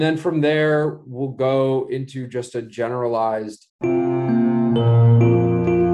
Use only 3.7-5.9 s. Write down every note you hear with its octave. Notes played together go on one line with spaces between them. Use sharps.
C3 F4
A#3
A#2 A#4
F2 F4
F4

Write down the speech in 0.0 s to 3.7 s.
then from there, we'll go into just a generalized